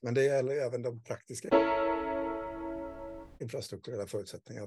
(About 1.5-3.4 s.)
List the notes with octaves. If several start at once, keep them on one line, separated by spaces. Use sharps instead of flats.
C#4 E4 A4 A#4 C#5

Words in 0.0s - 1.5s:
men det gäller även de praktiska